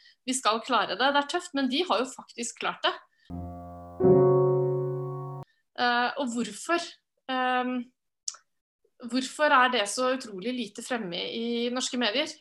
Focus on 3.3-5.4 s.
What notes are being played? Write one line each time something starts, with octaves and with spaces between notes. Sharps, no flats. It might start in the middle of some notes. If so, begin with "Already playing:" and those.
Already playing: F2
C#3 F#3 C4 F#4